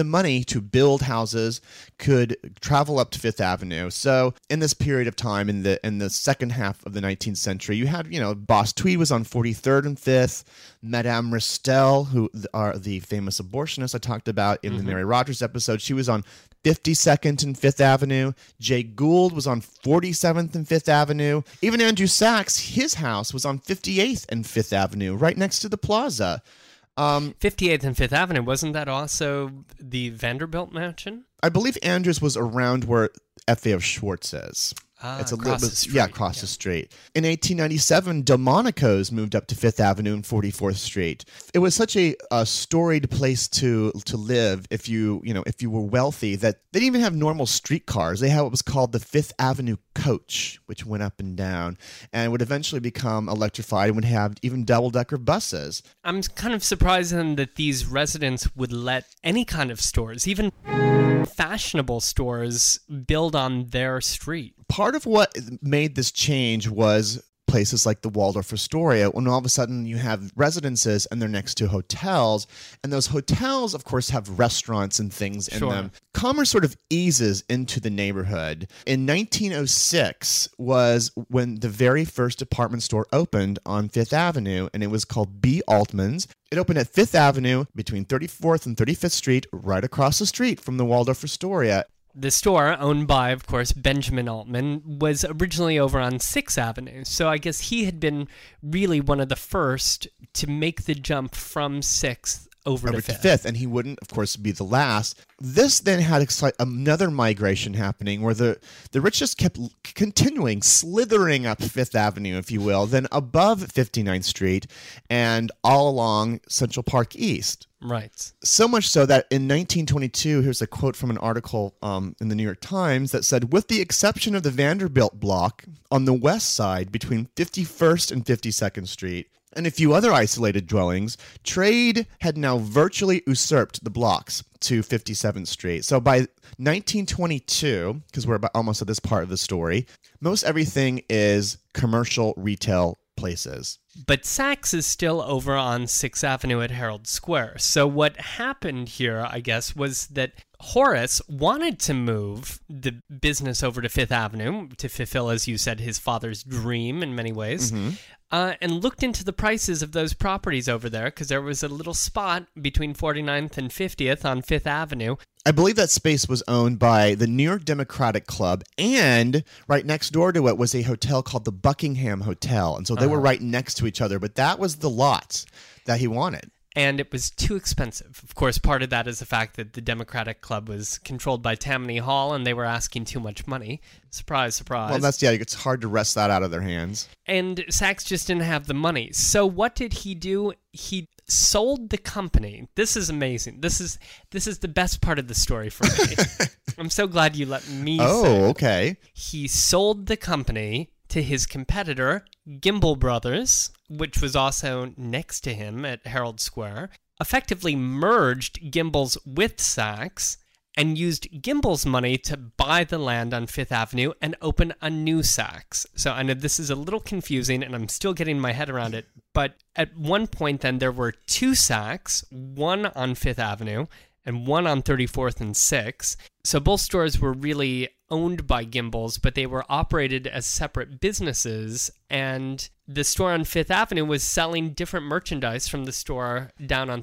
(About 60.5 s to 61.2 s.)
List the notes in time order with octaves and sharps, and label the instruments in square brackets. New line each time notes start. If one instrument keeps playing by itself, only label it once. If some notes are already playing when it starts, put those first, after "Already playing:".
[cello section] C3 D#3 G#3 B3 G#4